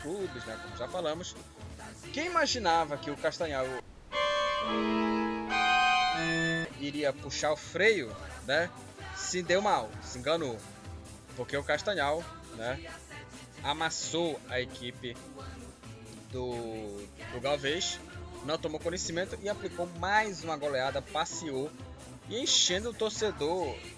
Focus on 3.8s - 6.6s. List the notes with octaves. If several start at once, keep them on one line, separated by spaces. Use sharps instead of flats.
C5 D5 C6 C#6
A3 E4 G#4 A#4
F#5 G5 C6 D#6
E3 E6 A6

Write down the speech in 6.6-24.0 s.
iria puxar o freio, né? Se deu mal, se enganou. Porque o Castanhal, né? Amassou a equipe do, do Galvez, não tomou conhecimento e aplicou mais uma goleada, passeou e enchendo o torcedor